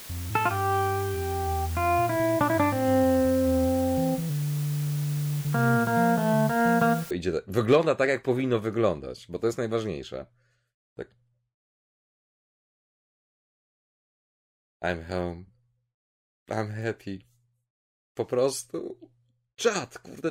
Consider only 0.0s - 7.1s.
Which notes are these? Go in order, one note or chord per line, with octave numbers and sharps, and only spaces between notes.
F2
A2
A4
F4
G2 G4
F2
E2
F2 F4
A#2
E4
A#2
A#2 D4
E4
G2 D4
A2 C4
G2
F2
F2
E2
F2
E3
E3
D3
D3
C3 A#3
A#2
A#3
F3
E3 A3
D3
A#3
F3
E3 A#3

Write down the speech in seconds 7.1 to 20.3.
idzie, tak, wygląda tak, jak powinno wyglądać, bo to jest najważniejsze. Tak. I'm home. I'm happy. Po prostu czat, kurde